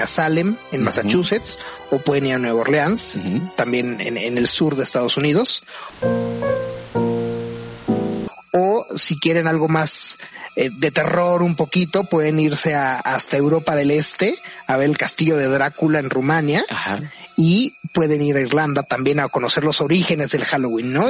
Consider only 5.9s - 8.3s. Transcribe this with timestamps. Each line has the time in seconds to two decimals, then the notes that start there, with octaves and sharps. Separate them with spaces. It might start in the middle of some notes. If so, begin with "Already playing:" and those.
6.02 A#2 F3 A#3 C5
6.42 C#5
6.48 C5
6.95 A#2 F3 A#3 A#4
7.88 A2 E3 G3 B3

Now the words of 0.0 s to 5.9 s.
a Salem, en uh -huh. Massachusetts, o pueden ir a Nueva Orleans, uh -huh. también en, en el sur de Estados Unidos,